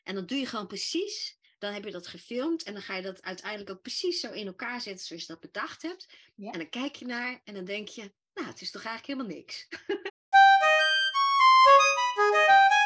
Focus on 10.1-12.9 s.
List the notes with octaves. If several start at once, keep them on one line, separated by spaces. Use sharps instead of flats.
G5
D#5
G6
C#6
C6
C#5
D#6
B5
G#4
D#5
G5
G#5